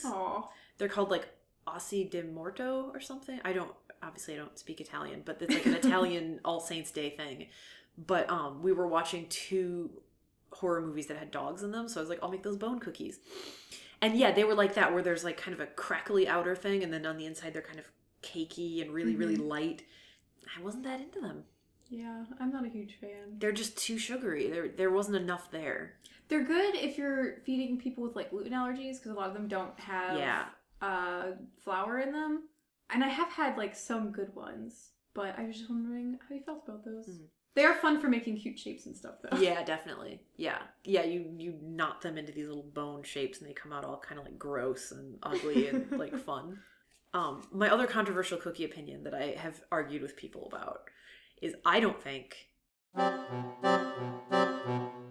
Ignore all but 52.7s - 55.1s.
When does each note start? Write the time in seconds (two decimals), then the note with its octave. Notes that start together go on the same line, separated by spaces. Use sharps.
52.95 F#3 C4 G4 D5
53.29 B2
53.63 F#3 C4 G4 D5
53.97 B2
54.31 F#3 C4 G4 D5
54.65 B2